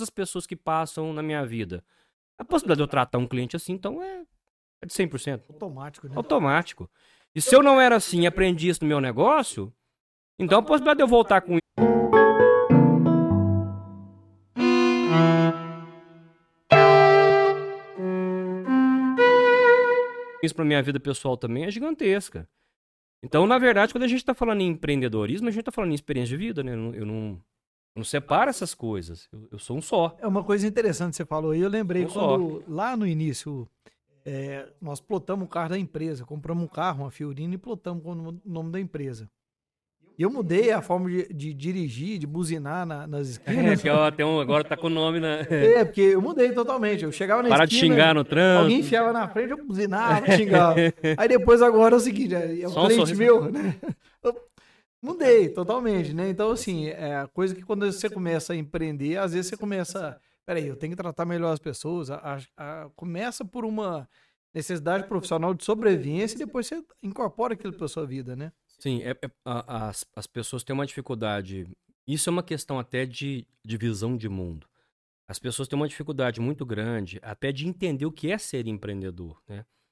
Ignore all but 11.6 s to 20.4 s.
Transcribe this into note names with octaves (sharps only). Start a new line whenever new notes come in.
D2 A#3
C#4 G4 A4 C#6 G#6
B4
C#3 E3 A#3 B3 D4
E4
G2
B3 F4
E3
D3 G4 E5
F#3
C4
B4